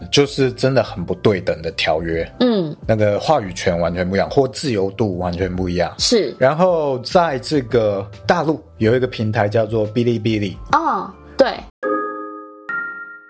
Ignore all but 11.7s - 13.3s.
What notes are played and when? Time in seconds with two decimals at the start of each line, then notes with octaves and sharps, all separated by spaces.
11.83 D#4 G#4 C5 D#6 G#6
12.69 F6 A#6